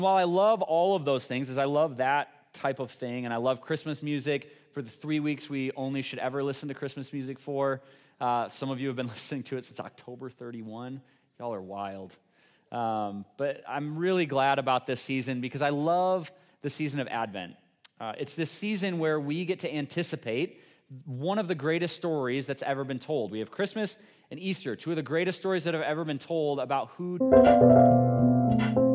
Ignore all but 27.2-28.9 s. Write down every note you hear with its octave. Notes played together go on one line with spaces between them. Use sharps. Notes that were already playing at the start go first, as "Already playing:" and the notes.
Already playing: C4
B3 C5 E5
D5 F5
B2 B4 D5
E5
D5 F5
B2
B2
A3
C4